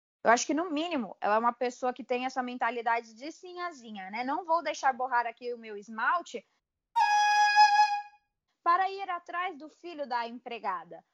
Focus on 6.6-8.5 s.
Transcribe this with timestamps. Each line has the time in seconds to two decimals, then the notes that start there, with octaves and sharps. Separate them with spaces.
6.96 A#5
7.00 G#5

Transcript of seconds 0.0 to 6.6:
Eu acho que, no mínimo, ela é uma pessoa que tem essa mentalidade de sinhazinha, né? Não vou deixar borrar aqui o meu esmalte